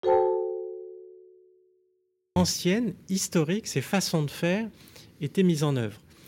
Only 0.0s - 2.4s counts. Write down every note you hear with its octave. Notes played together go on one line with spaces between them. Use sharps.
F#4 A4 C5 G5 A5